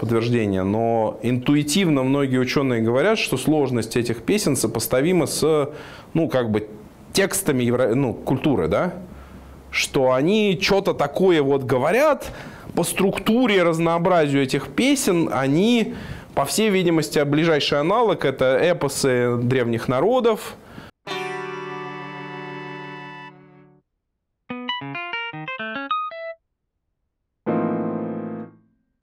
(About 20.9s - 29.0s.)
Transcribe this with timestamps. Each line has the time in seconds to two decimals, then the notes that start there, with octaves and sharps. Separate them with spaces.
21.07 D3 F#3 G3 F#4 A5 B5
24.50 B3
24.69 B5
24.81 C#3
24.95 F4
25.13 A#4
25.33 D#3
25.48 C5
25.59 A3
25.75 C#4
25.91 D#6
26.11 E5
27.46 A2 E3 F3 A#3 C4 D#4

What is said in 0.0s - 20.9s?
подтверждения, но интуитивно многие ученые говорят, что сложность этих песен сопоставима с, ну, как бы, текстами евро... ну, культуры, да? Что они что-то такое вот говорят, по структуре, разнообразию этих песен, они по всей видимости, ближайший аналог– это эпосы древних народов,